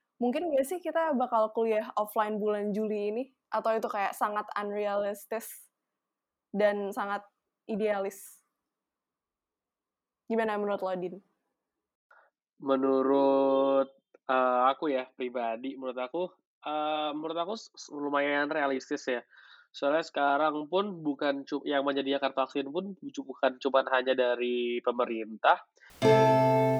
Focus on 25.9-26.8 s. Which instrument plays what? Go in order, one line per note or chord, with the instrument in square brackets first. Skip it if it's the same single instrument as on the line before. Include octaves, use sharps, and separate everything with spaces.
[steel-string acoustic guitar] C3 A4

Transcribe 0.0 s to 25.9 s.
mungkin nggak sih kita bakal kuliah offline bulan Juli ini? Atau itu kayak sangat unrealistis dan sangat idealis? Gimana menurut lo Din? Menurut uh, aku ya pribadi menurut aku uh, menurut aku lumayan realistis ya Soalnya sekarang pun bukan yang menyediakan vaksin pun bukan cuma hanya dari pemerintah,